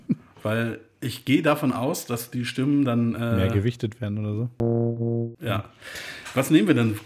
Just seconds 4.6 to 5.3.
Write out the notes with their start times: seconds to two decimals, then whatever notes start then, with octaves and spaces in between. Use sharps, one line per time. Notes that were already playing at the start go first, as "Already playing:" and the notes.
Already playing: A#2
4.98 A#2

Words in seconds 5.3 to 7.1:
ja. Was nehmen wir denn?